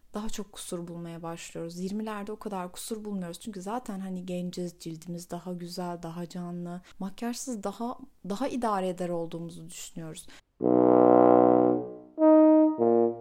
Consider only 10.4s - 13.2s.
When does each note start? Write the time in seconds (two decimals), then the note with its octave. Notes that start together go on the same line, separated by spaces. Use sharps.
10.62 B1
12.20 D#4
12.79 A#2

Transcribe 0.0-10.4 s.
daha çok kusur bulmaya başlıyoruz. 20'lerde o kadar kusur bulmuyoruz. Çünkü zaten hani genciz, cildimiz daha güzel, daha canlı. Makyajsız daha daha idare eder olduğumuzu düşünüyoruz.